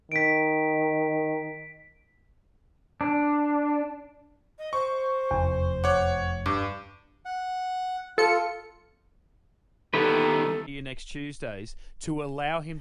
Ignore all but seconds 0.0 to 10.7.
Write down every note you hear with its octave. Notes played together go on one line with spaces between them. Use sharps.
D#3 B6 D7
D4
D#5
C5 C#6
F1 E2
C#5 F#5 D6
G2 D6
F#5
F4 A4 C#7
D#3 G3 B3 E4 A4 B4